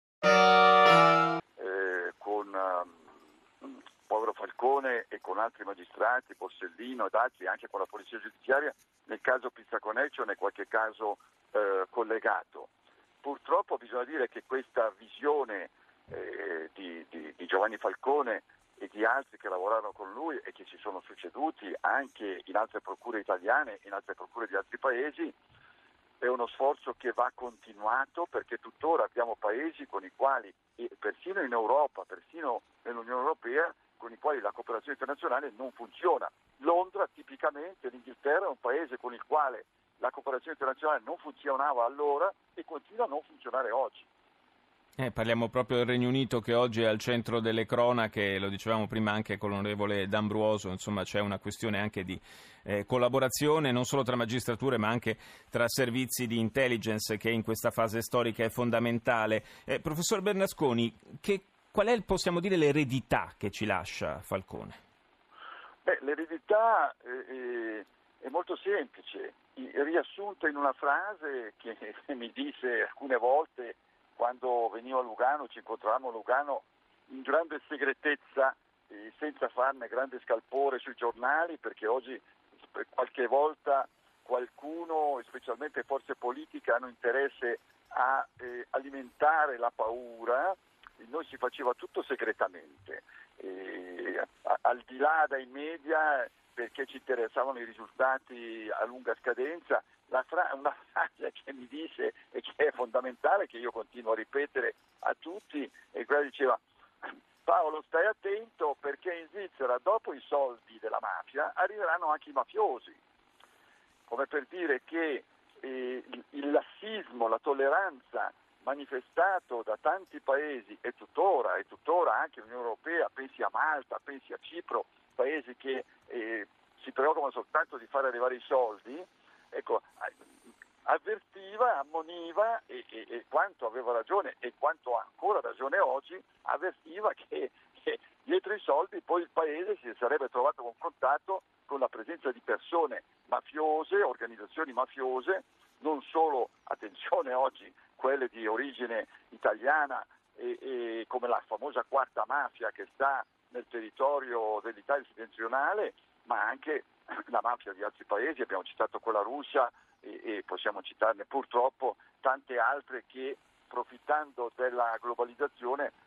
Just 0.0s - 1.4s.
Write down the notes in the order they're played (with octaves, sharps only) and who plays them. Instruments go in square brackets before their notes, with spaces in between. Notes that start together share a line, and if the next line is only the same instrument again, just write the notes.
[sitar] F#3 [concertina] A#4 D#6 [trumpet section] D5
[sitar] E3 A#4 [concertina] F5 E6